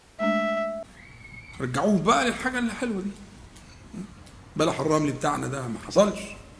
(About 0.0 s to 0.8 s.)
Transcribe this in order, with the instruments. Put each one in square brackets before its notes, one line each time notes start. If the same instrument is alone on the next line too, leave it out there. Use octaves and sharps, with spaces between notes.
[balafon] G#3 A3 D4 [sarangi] E5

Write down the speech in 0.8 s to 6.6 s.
رجعوه بقى للحاجة اللي حلوة دي. بلح الرمل بتاعنا ده ما حصلش.